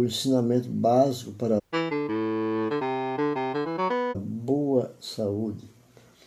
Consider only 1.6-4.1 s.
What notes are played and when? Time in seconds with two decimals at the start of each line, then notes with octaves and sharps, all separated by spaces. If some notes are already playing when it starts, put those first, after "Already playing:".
1.73 E3
1.91 D3
2.09 A2
2.71 D3
2.81 C3
3.18 D3
3.36 C3
3.54 D3
3.65 E3
3.78 F#3
3.90 B3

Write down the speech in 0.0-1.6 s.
ensinamento básico para